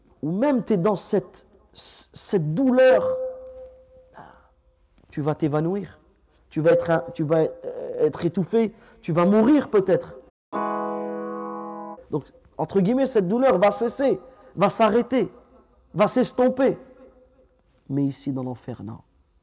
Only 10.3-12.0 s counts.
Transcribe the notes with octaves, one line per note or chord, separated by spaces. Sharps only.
E3 G#3 F#4 B4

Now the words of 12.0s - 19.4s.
Donc, entre guillemets, cette douleur va cesser, va s'arrêter, va s'estomper. Mais ici, dans l'enfer, non.